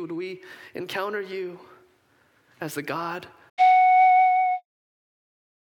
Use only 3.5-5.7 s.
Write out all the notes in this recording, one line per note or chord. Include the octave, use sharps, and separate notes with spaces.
F#5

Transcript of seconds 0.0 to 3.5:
Would we encounter you as the God